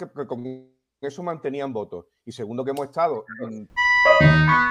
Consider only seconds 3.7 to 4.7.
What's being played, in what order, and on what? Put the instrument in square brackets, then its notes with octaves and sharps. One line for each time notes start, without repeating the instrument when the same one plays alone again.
[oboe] B5
[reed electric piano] C#5 D#5 D#6
[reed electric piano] D#2 [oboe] D#4
[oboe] B3 [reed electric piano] B5 C#6